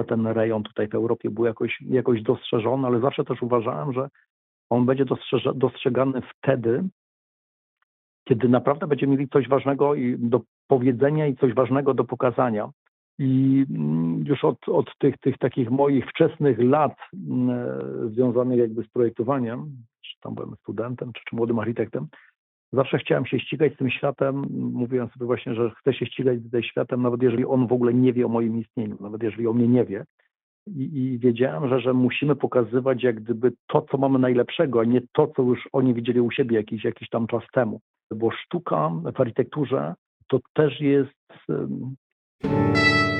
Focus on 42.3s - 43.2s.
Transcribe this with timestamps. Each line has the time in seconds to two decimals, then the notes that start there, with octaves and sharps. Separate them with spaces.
42.44 F#2 A2 D3 G3 C#4 A4
42.75 E5